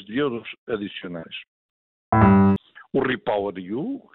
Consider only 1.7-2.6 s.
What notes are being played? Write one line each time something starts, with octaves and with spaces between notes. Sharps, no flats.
A2
G2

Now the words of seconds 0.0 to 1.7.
de euros adicionais.